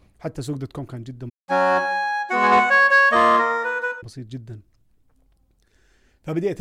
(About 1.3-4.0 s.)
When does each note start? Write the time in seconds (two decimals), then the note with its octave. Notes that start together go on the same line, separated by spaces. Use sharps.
1.49 F#3 C#4 F#4 G#5
2.30 G#3 B3 F#4 F#5
2.43 G#5
2.51 F#5
2.70 C#5
2.91 C#5
3.11 A#3 F4 D#5
3.38 A#4
3.64 B4
3.82 B4